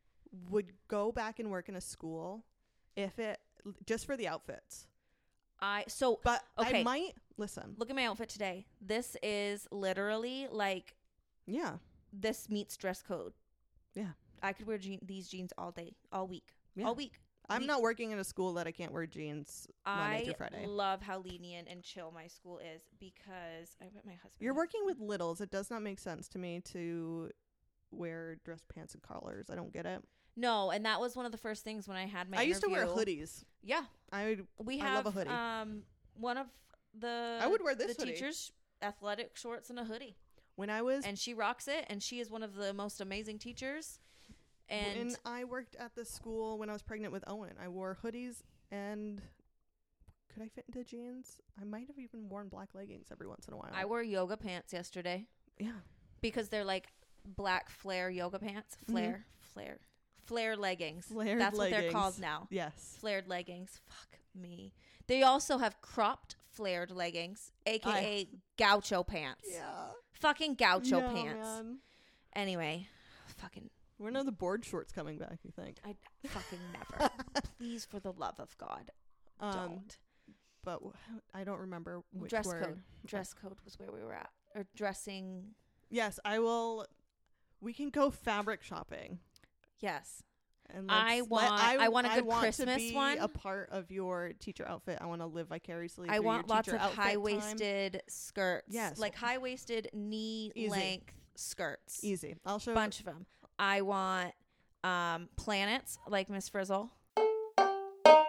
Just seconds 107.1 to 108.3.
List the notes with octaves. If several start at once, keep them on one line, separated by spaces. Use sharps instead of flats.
A4
G4
D#4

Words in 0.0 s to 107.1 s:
would go back and work in a school if it just for the outfits. I so But Okay. I might listen. look at my outfit today. This is literally like Yeah. this meets dress code. Yeah. I could wear je- these jeans all day, all week, Yeah. all week. I'm not working in a school that I can't wear jeans Monday I through Friday. love how lenient and chill my school is because I bet my husband. You're working with littles. It does not make sense to me to wear dress pants and collars. I don't get it. No, and that was one of the first things when I had my. I used to wear interview. hoodies. Yeah, I would. we I have love a hoodie. Um, one of the I would wear this the hoodie. teachers athletic shorts and a hoodie, when I was and she rocks it, and she is one of the most amazing teachers. And when I worked at the school when I was pregnant with Owen, I wore hoodies and could I fit into jeans? I might have even worn black leggings every once in a while. I wore yoga pants yesterday yeah. because they're like black flare yoga pants, flare, flare, flare leggings. Flared That's what they're called now. Yes. Flared leggings. Fuck me. They also have cropped flared leggings, aka gaucho pants. Yeah. Fucking gaucho Yeah, pants. man. Anyway, fucking When are the board shorts coming back, you think? I fucking never. Please, for the love of God, Um, don't. but w- I don't remember which Dress word. code. Dress code was where we were at, or dressing. Yes, I will. We can go fabric shopping. Yes, And I want- I want a good want Christmas to be one. A part of your teacher outfit. I want to live vicariously. I want lots of high waisted skirts. Yes. like high waisted knee Easy. length skirts. Easy. I'll show. You. A bunch of them. I want um planets like Miss Frizzle.